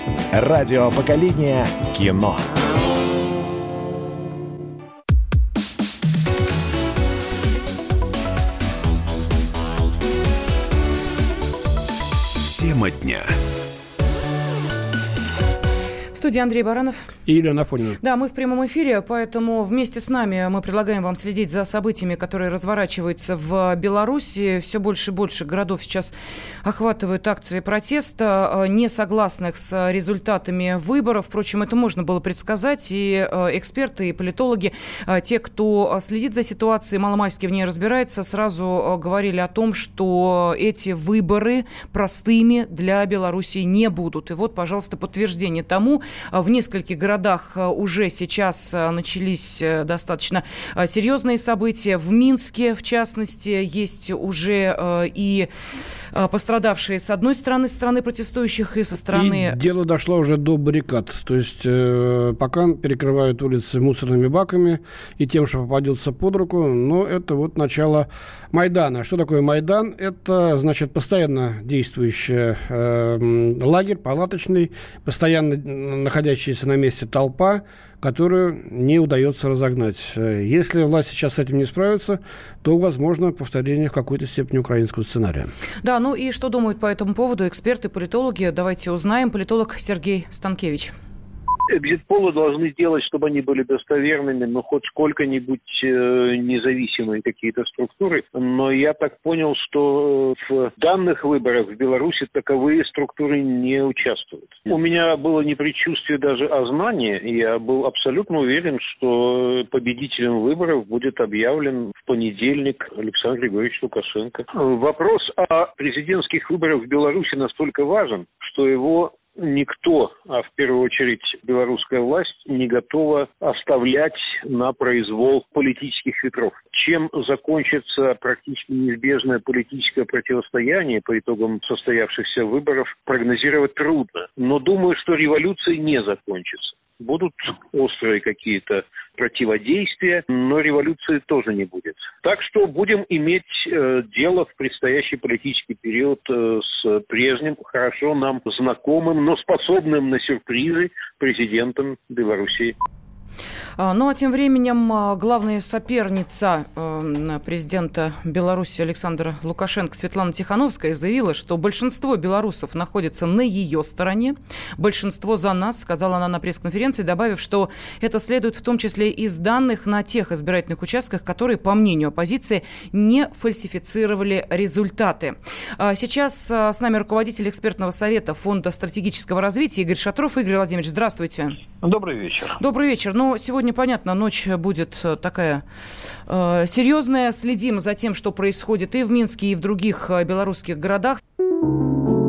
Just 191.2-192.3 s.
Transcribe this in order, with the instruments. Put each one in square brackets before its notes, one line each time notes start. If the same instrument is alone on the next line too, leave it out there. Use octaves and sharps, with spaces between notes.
[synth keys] F#4
E4
[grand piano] C#2 [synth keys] D#4
[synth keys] C4
C#4
[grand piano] C#3 F#3 A3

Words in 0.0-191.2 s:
Радио поколения кино. Тема дня студии Андрей Баранов. И Елена Афонина. Да, мы в прямом эфире, поэтому вместе с нами мы предлагаем вам следить за событиями, которые разворачиваются в Беларуси. Все больше и больше городов сейчас охватывают акции протеста, э, не согласных с результатами выборов. Впрочем, это можно было предсказать. И э, эксперты, и политологи, э, те, кто следит за ситуацией, маломальски в ней разбирается, сразу говорили о том, что эти выборы простыми для Беларуси не будут. И вот, пожалуйста, подтверждение тому, в нескольких городах уже сейчас начались достаточно серьезные события. В Минске, в частности, есть уже и пострадавшие с одной стороны, с стороны протестующих и со стороны... И дело дошло уже до баррикад. То есть э, пока перекрывают улицы мусорными баками и тем, что попадется под руку, но это вот начало Майдана. Что такое Майдан? Это, значит, постоянно действующий э, лагерь палаточный, постоянно находящаяся на месте толпа, которую не удается разогнать. Если власть сейчас с этим не справится, то возможно повторение в какой-то степени украинского сценария. Да, ну и что думают по этому поводу эксперты, политологи? Давайте узнаем. Политолог Сергей Станкевич экзит-полы должны делать, чтобы они были достоверными, но хоть сколько-нибудь э, независимые какие-то структуры. Но я так понял, что в данных выборах в Беларуси таковые структуры не участвуют. У меня было не предчувствие даже, а знание. Я был абсолютно уверен, что победителем выборов будет объявлен в понедельник Александр Григорьевич Лукашенко. Вопрос о президентских выборах в Беларуси настолько важен, что его никто, а в первую очередь белорусская власть, не готова оставлять на произвол политических ветров. Чем закончится практически неизбежное политическое противостояние по итогам состоявшихся выборов, прогнозировать трудно. Но думаю, что революция не закончится будут острые какие-то противодействия, но революции тоже не будет. Так что будем иметь э, дело в предстоящий политический период э, с прежним, хорошо нам знакомым, но способным на сюрпризы президентом Белоруссии. А, ну а тем временем а, главная соперница эм, президента Беларуси Александра Лукашенко Светлана Тихановская заявила, что большинство белорусов находится на ее стороне, большинство за нас, сказала она на пресс-конференции, добавив, что это следует в том числе из данных на тех избирательных участках, которые, по мнению оппозиции, не фальсифицировали результаты. А, сейчас с нами руководитель экспертного совета Фонда стратегического развития Игорь Шатров. Игорь Владимирович, здравствуйте. Добрый вечер. Добрый вечер. Ну, сегодня, понятно, ночь будет э, такая э, серьезная. Следим за тем, что происходит и в Минске, и в других э, белорусских городах.